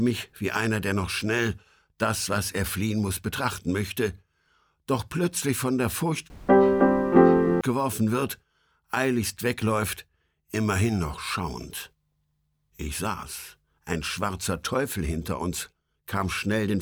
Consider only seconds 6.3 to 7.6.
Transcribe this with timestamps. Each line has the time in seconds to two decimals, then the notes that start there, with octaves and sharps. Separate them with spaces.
6.49 G3 C4 G4
6.80 G3 C4 G4
7.12 F3 A3 C4 G4
7.44 F3